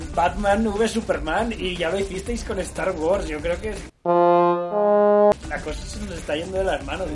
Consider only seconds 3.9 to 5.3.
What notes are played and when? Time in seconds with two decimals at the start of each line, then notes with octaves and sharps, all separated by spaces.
4.06 F3
4.72 G#3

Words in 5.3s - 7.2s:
la cosa se nos está yendo de las manos.